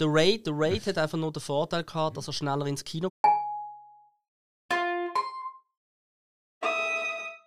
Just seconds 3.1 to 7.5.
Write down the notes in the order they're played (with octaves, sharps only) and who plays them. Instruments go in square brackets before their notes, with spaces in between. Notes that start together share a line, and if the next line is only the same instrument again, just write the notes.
[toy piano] G#5
[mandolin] F4
C6
[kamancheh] E5 D#6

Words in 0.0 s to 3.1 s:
Der Raid, der Raid hat einfach nur den Vorteil gehabt, dass er schneller ins Kino